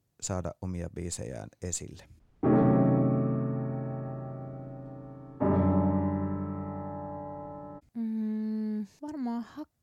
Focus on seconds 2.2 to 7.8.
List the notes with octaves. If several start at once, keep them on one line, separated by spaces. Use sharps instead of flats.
C3 D#3 F#3 A3 C#4
F#2 D3 G3